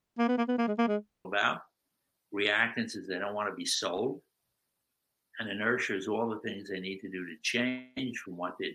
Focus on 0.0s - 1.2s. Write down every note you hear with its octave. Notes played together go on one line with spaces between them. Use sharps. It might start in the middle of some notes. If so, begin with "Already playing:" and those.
A#3
B3
A#3
B3
A#3
G#3
A#3
G#3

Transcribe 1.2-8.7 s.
about. Reactance is they don't want to be sold, and inertia is all the things they need to do to change from what they're